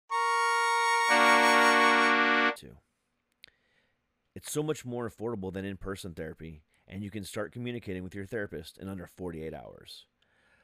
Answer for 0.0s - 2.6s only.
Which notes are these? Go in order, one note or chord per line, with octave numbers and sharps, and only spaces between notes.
A#4 A#5 C#6
A#3 D4 F#4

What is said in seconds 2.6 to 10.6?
to. It's so much more affordable than in person therapy, and you can start communicating with your therapist in under 48 hours.